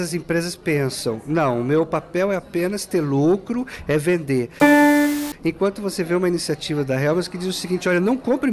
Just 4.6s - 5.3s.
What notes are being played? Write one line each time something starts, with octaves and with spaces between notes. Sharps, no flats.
D4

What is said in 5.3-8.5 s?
Enquanto você vê uma iniciativa da Hellmans que diz o seguinte, olha, não compre